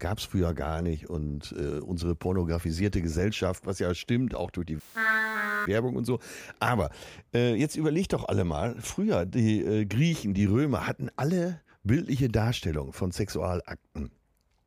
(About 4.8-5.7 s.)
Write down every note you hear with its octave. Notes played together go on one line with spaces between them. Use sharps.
A3
G#3